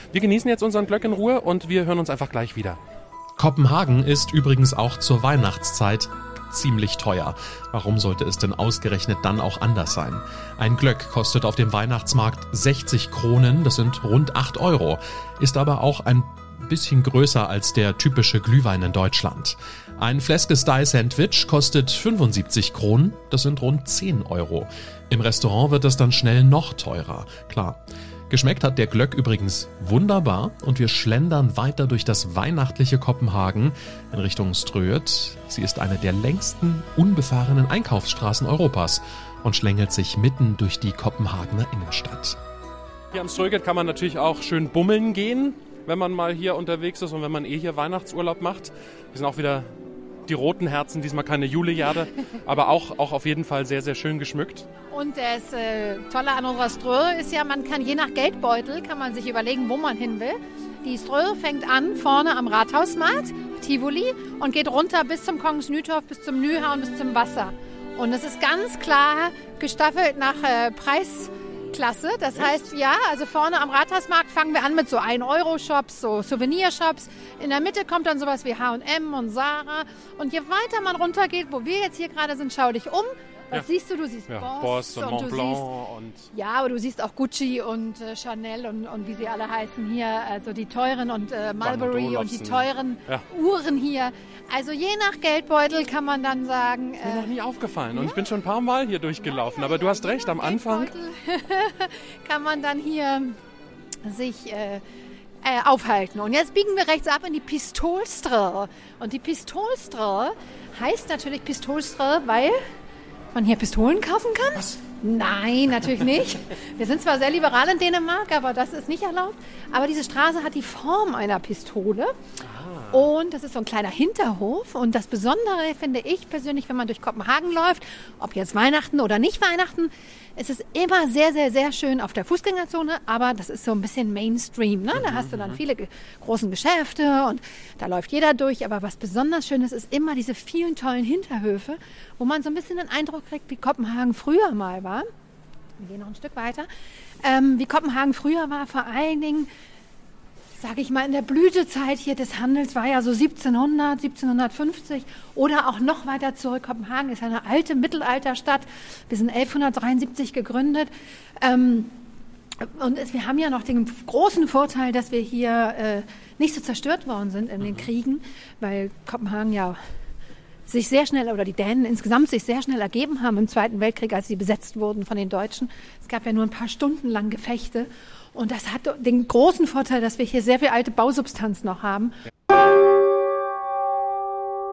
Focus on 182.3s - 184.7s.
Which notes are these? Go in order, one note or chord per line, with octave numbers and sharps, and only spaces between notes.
G4 C#5